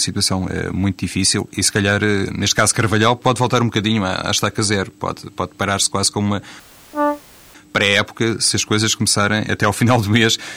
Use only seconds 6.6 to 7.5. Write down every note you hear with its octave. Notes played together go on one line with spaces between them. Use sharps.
D4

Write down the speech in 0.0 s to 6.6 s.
situação uh, muito difícil e, se calhar, uh, neste caso, Carvalhal pode voltar um bocadinho à, à estaca zero. Pode, pode parar-se quase como uma